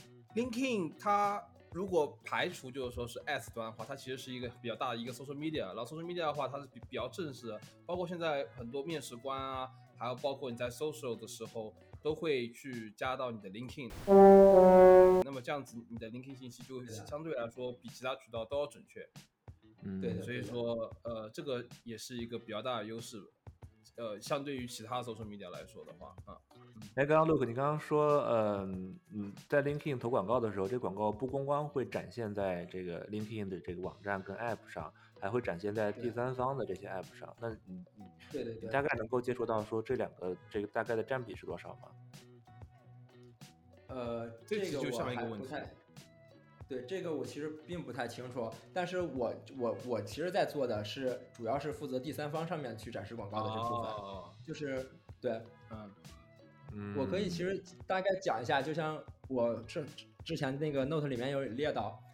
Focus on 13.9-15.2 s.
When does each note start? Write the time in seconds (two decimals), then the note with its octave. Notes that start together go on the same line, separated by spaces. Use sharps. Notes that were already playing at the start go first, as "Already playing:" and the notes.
14.09 G3
14.53 F#3